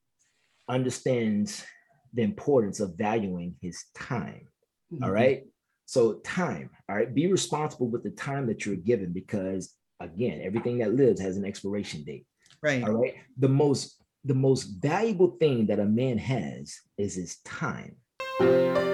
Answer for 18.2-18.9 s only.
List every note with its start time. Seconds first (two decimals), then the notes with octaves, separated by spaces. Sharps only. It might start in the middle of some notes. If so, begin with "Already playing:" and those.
Already playing: C5
18.39 C3 F3 C4 F4
18.75 D5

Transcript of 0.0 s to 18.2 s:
understands the importance of valuing his time. Mhm. All right. So, time, all right, be responsible with the time that you're given because, again, everything that lives has an expiration date. Right. All right. The most the most valuable thing that a man has is his time.